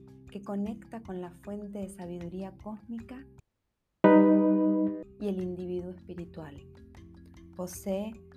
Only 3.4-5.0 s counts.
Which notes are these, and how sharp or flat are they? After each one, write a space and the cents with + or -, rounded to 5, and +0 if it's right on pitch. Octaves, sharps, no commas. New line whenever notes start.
G3 +0 D#4 +0 B4 +0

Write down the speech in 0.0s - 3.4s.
que conecta con la fuente de sabiduría cósmica